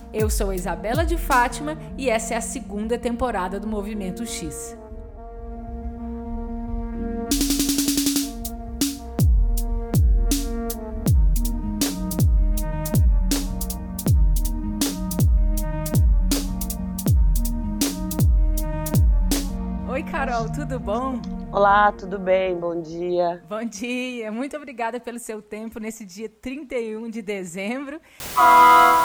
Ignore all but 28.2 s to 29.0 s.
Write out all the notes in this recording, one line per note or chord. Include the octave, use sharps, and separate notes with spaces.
B3 E4 F5 B5 C#6 D#6